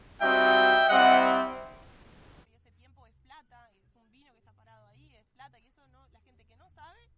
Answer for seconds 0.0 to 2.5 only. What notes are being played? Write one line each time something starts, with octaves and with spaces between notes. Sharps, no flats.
G3 C4 D#4 F#4 E5 G5
G3 C4 E4 D#5 F#5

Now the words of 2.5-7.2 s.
y ese tiempo es plata, es un vino que está parado ahí, es plata y eso no, la gente que no sabe,